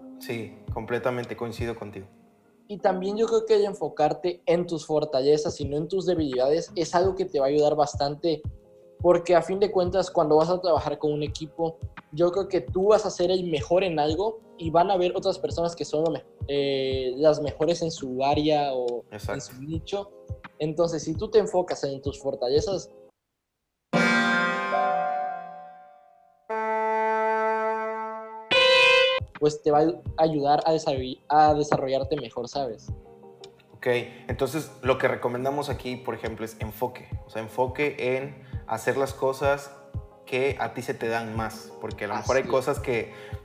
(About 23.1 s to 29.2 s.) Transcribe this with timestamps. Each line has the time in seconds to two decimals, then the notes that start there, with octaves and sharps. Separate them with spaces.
23.93 F3 G3 A#3 B3
24.33 G6 A6
24.72 D5 F5 F#5
26.50 A3
28.52 B4 C5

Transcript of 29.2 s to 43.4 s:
pues te va a ayudar a, a desarrollarte mejor, ¿sabes? Ok, entonces lo que recomendamos aquí, por ejemplo, es enfoque. O sea, enfoque en hacer las cosas que a ti se te dan más. Porque a lo mejor hay cosas que